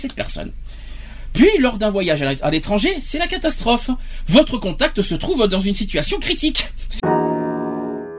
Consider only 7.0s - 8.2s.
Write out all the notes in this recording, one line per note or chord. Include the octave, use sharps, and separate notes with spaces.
A#1 E2 F#4 D#5 A#5